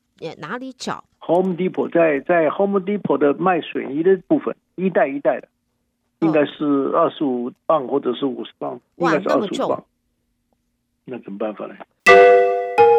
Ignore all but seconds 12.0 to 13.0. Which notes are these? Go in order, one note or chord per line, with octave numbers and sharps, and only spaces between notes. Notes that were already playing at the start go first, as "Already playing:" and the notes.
G4 B4 F5 D6 B6 E7
A#4 G#5